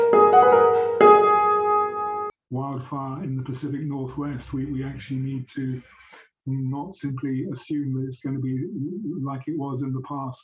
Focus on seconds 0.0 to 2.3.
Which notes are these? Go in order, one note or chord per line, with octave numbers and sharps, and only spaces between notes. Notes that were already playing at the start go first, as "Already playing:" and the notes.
Already playing: A#4
G#4
F#5
B4
A#4
G#4